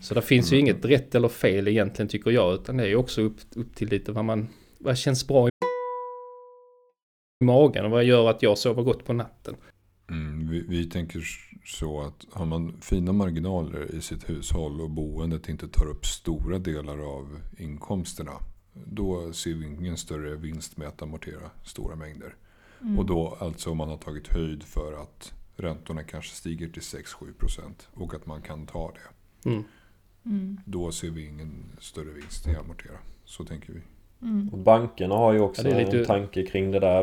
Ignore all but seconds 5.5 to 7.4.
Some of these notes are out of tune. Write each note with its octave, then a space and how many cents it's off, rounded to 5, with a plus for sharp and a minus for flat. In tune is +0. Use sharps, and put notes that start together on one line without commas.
B4 +0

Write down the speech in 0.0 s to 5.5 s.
Så det finns ju Mm. inget rätt eller fel egentligen tycker jag. Utan det är ju också upp, upp till lite vad man vad känns bra i